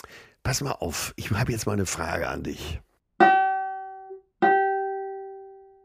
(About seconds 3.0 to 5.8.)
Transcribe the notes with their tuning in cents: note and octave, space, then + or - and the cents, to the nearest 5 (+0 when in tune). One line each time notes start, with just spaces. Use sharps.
G4 -40
G4 -15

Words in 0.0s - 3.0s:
pass mal auf, ich habe jetzt mal eine Frage an dich.